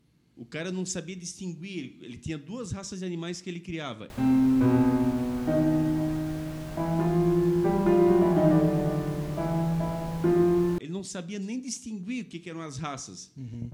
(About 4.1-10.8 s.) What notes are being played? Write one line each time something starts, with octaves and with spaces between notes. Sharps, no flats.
C3 C4
B2 B3
D#3 D#4
E3 E4
F3 F4
G3 G4
F3 F4
F#3 F#4
E3 E4
D#3 D#4
D3 D4
E3 E4
E3 E4
F3 F4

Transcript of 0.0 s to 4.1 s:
o cara não sabia distinguir. Ele tinha duas raças de animais que ele criava.